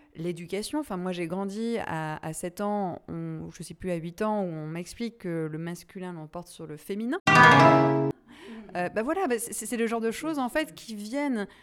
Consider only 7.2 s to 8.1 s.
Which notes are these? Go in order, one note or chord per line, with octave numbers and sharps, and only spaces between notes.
G4
B3
A#3
C#3
E4